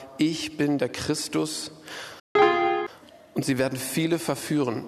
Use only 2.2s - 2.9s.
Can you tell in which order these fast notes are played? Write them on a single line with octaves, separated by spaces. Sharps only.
G#4 G5 F4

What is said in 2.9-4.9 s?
Und sie werden viele verführen.